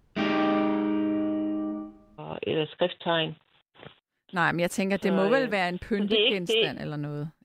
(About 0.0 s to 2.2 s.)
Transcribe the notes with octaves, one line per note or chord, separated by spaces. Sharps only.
G#3 D#4 G4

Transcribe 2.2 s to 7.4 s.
eller skrifttegn. Nej, men jeg tænker, det så, må vel øh, være en pyntegenstand eller noget.